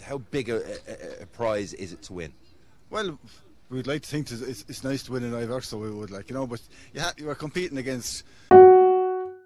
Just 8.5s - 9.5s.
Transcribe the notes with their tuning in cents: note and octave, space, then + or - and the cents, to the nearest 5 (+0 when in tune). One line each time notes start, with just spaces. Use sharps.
F#4 +5